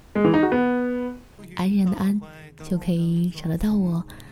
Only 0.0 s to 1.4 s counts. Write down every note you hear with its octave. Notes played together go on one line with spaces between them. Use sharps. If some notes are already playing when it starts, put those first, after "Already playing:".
G#3
E3
D#4
F#4
B3